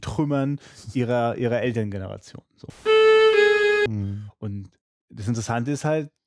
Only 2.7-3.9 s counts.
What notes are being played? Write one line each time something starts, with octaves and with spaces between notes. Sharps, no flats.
A4
G#4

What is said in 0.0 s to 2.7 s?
Trümmern ihrer, ihrer Elterngeneration. So.